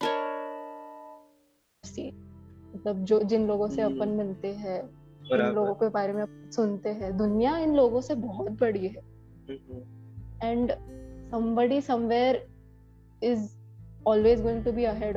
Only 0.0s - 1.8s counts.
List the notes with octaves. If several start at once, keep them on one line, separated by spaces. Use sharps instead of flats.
D4 A#4 C#5 D#5 A5 B5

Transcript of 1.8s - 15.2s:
seen मतलब जो जिन लोगों से अपन हम्म। मिलते हैं इन लोगों के बारे में सुनते हैं दुनिया इन लोगों से बहुत बड़ी है। And somebody somewhere is always going to be ahead